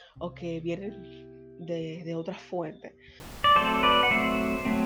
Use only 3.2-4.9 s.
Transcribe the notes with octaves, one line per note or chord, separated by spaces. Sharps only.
D5
F#3 A3 C4 A4 C5
B4 D5
F#5
F#3 A3 C4 C5 E5
F#3 A3 C4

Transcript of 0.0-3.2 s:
o que vienen de, de otra fuente.